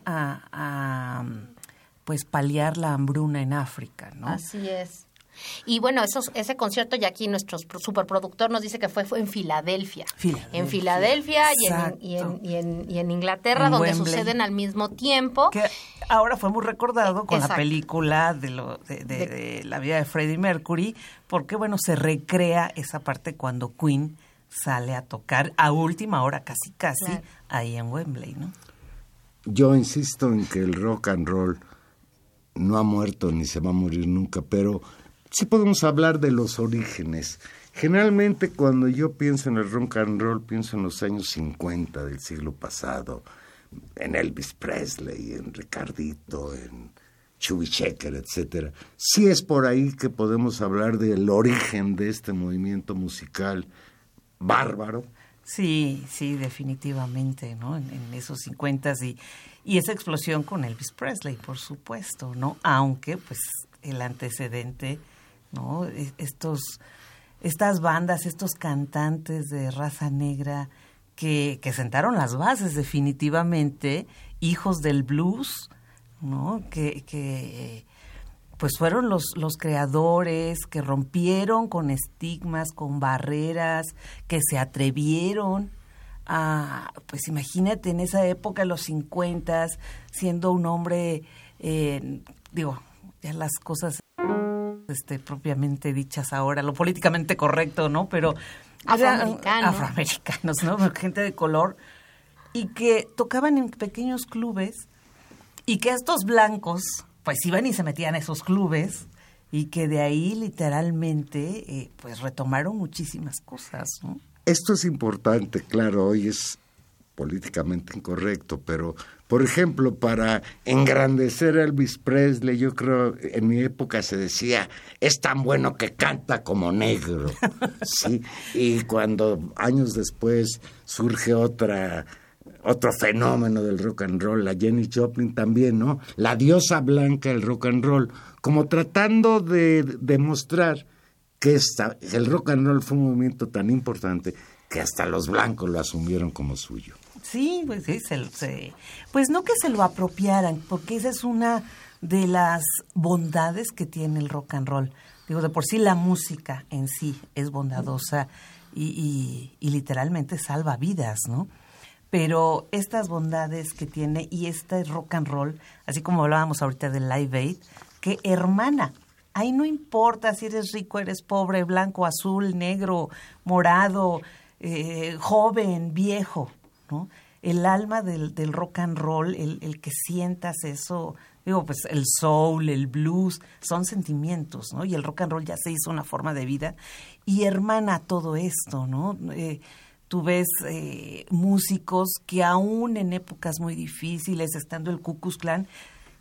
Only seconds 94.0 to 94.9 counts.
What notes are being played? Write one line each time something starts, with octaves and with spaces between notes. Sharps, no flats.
F4
F#3
G#3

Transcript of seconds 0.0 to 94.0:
a- a, pues paliar la hambruna en África, ¿no? Así es. Y bueno, esos, ese concierto ya aquí nuestro pro- superproductor nos dice que fue, fue en Filadelfia. Filadelfia. En Filadelfia y en, y, en, y, en, y en Inglaterra, En donde Wembley. suceden al mismo tiempo. que ahora fue muy recordado con la película de, lo, de, de- De- de la vida de Freddie Mercury, porque bueno, se recrea esa parte cuando Queen sale a tocar a última hora, casi casi, Claro. ahí en Wembley, ¿no? Yo insisto en que el rock and roll no ha muerto ni se va a morir nunca, pero sí podemos hablar de los orígenes. Generalmente cuando yo pienso en el rock and roll, pienso en los años 50 del siglo pasado, en Elvis Presley, en Ricardito, en Chubby Checker, etcétera. Sí es por ahí que podemos hablar del origen de este movimiento musical bárbaro. Sí, sí, definitivamente, ¿no? En, en esos 50 y, y esa explosión con Elvis Presley, por supuesto, ¿no? Aunque, pues, el antecedente, ¿no? E- Estos, estas bandas, estos cantantes de raza negra que, que sentaron las bases definitivamente, hijos del blues, ¿no? Que, que pues fueron los, los creadores que rompieron con estigmas, con barreras, que se atrevieron a, pues imagínate en esa época, los 50, siendo un hombre, eh, digo, ya las cosas